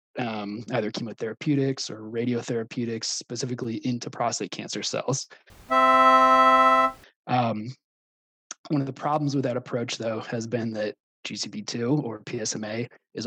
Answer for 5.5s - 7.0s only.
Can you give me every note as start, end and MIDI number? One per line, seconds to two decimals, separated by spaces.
5.71 6.85 60
5.71 6.85 76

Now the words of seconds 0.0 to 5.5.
um, either chemotherapeutics or radiotherapeutics specifically into prostate cancer cells.